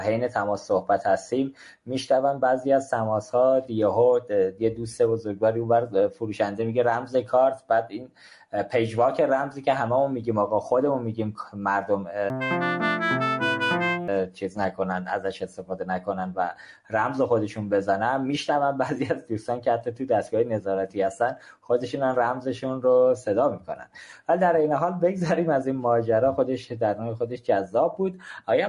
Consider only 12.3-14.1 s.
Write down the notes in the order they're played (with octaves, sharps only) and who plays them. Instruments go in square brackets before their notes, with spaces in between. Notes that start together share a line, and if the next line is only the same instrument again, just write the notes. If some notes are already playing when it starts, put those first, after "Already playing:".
Already playing: [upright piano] C3
[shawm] C5
[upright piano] F3
[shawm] D4
[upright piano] A3 [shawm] D4
[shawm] E4
[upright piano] C3
[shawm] A4
[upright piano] A2 [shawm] B4
[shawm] B4
[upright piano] F3
[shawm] C5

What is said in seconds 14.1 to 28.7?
چیز نکنن ازش استفاده نکنن و رمز خودشون بزنن. میشنون بعضی از دوستان که حتی تو دستگاه نظارتی هستن خودشون رمزشون رو صدا می‌کنن. ولی در این حال بگذاریم از این ماجرا. خودش در نوع خودش جذاب بود. آیا